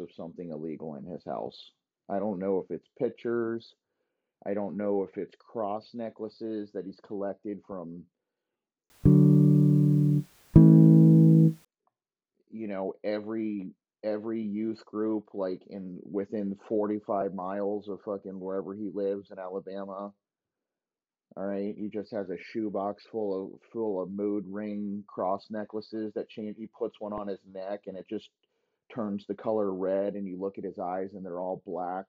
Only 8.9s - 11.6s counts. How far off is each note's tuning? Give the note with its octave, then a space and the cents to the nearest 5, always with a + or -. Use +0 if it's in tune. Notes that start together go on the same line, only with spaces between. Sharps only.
D3 +0 F#3 +10
E3 -35 A3 -10 C4 +40